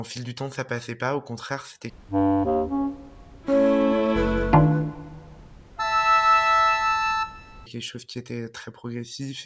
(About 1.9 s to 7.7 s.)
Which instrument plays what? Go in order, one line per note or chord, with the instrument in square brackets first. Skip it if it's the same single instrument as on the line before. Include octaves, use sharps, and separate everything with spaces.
[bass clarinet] G2
D#2
C#4
[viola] A3 E4 [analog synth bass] C#4 [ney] C#5
[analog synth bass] F#1 [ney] B4
[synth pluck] D#3 D4 F4
[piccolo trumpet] E5 [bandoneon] A5 E6